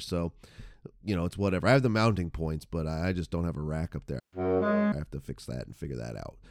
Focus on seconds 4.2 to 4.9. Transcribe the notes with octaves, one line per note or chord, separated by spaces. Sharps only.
F#2
G#3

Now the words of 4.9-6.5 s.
I have to fix that and figure that out.